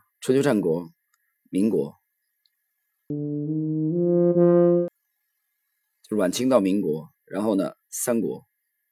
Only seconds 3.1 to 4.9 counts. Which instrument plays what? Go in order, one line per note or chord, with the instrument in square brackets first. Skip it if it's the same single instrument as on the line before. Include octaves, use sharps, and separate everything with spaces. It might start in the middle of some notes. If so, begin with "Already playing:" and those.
Already playing: [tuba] D3
D#3
F3
F3